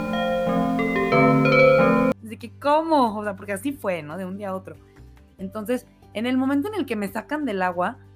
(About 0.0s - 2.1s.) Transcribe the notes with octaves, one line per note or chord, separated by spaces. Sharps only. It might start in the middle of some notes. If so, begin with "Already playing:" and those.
Already playing: F3 A3 D4 C5
F5
F3 A3 C4
A4
G4
D3 A3 C4 B4
C5
B4
C5
F3 A3 C4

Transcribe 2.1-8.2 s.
de que, ¿cómo? O sea, porque así fue, ¿no? De un día a otro. Entonces, en el momento en el que me sacan del agua,